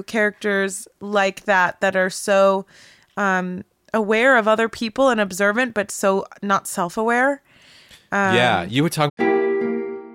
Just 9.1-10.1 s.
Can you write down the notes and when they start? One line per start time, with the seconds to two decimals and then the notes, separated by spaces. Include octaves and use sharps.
9.19 A#3 E4 G4
9.61 A#3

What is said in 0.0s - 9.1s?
characters like that that are so um, aware of other people and observant, but so not self-aware. yeah, you were talking